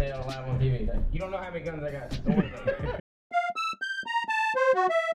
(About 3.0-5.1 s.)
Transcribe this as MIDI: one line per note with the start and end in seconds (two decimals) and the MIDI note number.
3.32 3.49 77
3.56 3.72 88
3.82 4.02 91
4.06 4.23 82
4.29 4.53 81
4.56 4.72 72
4.75 4.87 66
4.89 5.11 76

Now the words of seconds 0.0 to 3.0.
say that on live on TV. You don't know how many guns I got. Don't worry about